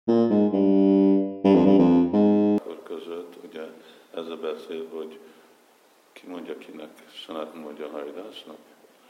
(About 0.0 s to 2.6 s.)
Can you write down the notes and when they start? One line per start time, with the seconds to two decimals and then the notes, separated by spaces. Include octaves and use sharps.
0.08 A#2
0.30 G#2
0.53 G2
1.45 G2
1.55 F2
1.65 G2
1.78 F2
2.13 G#2